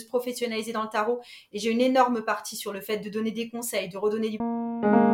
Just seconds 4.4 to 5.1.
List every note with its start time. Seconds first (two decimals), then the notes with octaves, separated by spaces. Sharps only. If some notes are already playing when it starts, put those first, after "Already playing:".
Already playing: A#3
4.83 G#3
4.93 A#3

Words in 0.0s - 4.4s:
se professionnaliser dans le tarot. Et j'ai une énorme partie sur le fait de donner des conseils, de redonner du